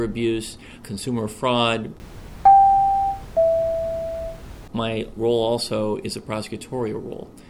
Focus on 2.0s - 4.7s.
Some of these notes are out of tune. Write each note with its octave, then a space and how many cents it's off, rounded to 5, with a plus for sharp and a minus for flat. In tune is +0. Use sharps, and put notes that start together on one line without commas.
G5 +5
E5 -5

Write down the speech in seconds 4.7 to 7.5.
My role also is a prosecutorial role.